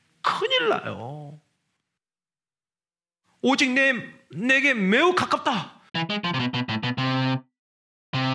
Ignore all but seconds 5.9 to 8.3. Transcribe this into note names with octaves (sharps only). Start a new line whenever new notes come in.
E3
G#3
F3
C3
B2
B2
A2
B2
C3
C3